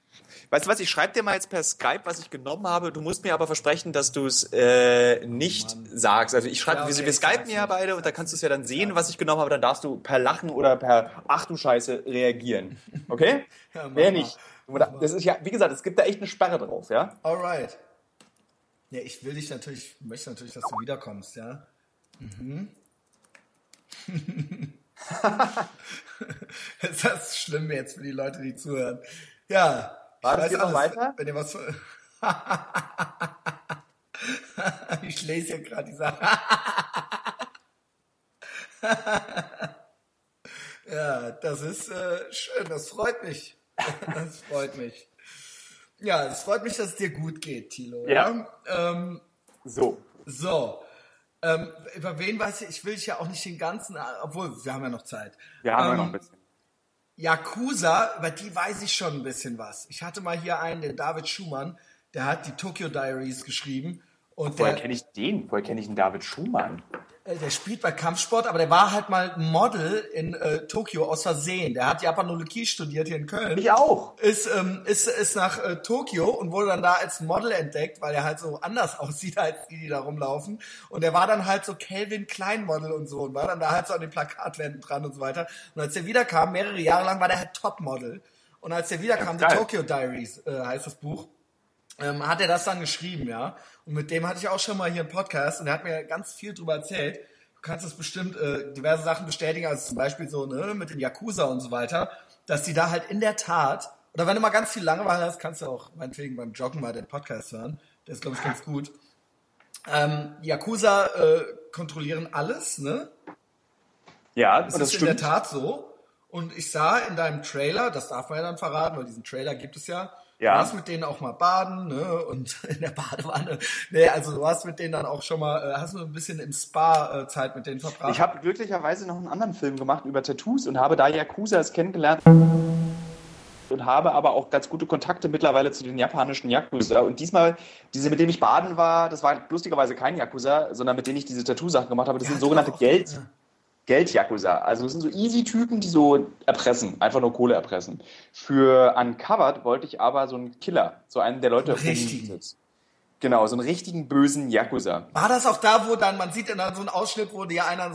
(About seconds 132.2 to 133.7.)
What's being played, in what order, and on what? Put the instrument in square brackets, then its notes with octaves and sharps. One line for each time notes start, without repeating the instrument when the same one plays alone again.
[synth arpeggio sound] E3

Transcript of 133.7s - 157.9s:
und habe aber auch ganz gute Kontakte mittlerweile zu den japanischen Yakuza. Und diesmal, diese, mit dem ich baden war, das war lustigerweise kein Yakuza, sondern mit denen ich diese Tattoo-Sachen gemacht habe, das Ja, sind sogenannte auch. Geld, Ja. Geld-Yakuza. Also das sind so Easy-Typen, die so erpressen, einfach nur Kohle erpressen. Für Uncovered wollte ich aber so einen Killer, so einen, der Leute umsetzt. Genau, so einen richtigen bösen Yakuza. War das auch da, wo dann, man sieht dann so einen Ausschnitt, wo dir einer